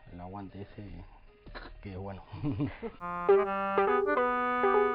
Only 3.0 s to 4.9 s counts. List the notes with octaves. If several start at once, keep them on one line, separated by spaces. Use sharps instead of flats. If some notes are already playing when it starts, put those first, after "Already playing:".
Already playing: F3
G3 G4
G#3
G3
G4
B3 G#4
D4
B3 B4
G4
G#4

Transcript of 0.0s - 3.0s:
el aguante ese que es bueno.